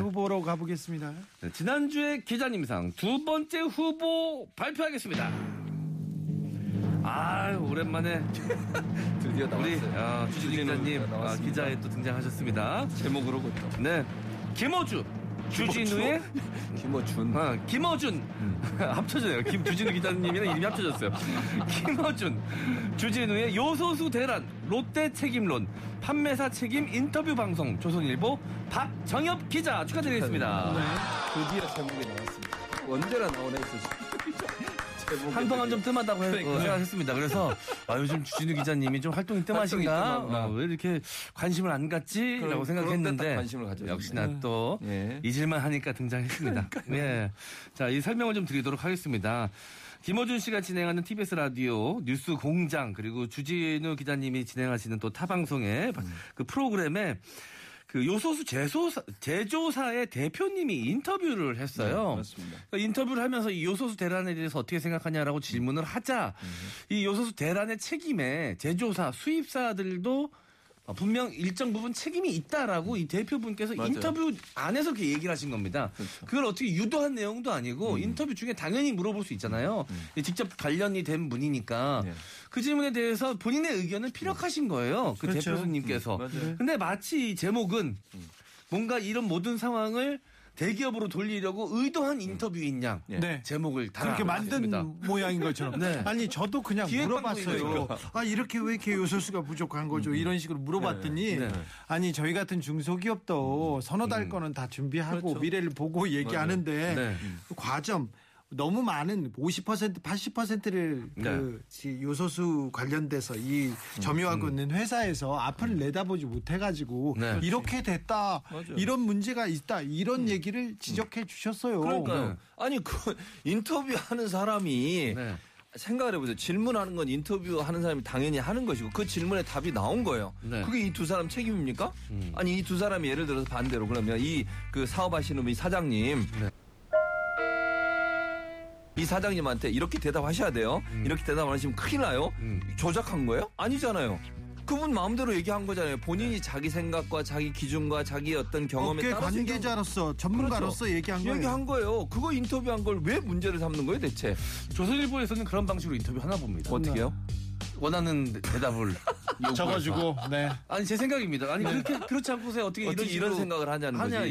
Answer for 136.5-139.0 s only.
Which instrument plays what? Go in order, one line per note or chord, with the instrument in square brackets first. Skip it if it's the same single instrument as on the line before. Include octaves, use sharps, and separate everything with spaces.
[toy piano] D#5 C6 [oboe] F5
[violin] E4 [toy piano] A4 A#4 E6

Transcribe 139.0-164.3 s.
이 사장님한테 이렇게 대답하셔야 돼요. 이렇게 대답 안 하시면 큰일 나요. 음. 조작한 거예요? 아니잖아요. 그 그분 마음대로 얘기한 거잖아요. 본인이 자기 생각과 자기 기준과 자기 어떤 경험에 얘기한 관계자로서 전문가로서 그렇죠. 얘기한 거예요. 얘기한 거예요. 그거 인터뷰한 걸 왜 문제를 삼는 거예요, 대체? 조선일보에서는 그런 방식으로 인터뷰 하나 봅니다. 어떻게요? 원하는 대답을. 적어주고 네. 아니 제 생각입니다. 아니 그렇게 그렇지 않고서 어떻게 이런 어떻게 이런 생각을 하냐는 하냐 거지.